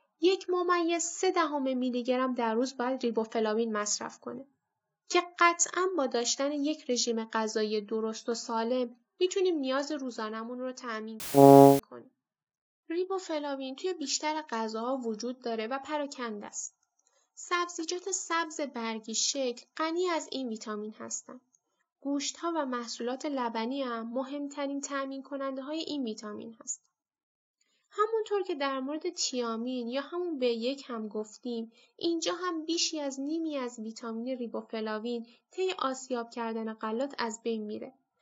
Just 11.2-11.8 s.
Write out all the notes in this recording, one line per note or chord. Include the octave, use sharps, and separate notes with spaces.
C#3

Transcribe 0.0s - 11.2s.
یک ممیز سه دهم میلی گرم در روز باید ریبوفلاوین مصرف کنه. که قطعا با داشتن یک رژیم غذایی درست و سالم می‌تونیم نیاز روزانمون رو تأمین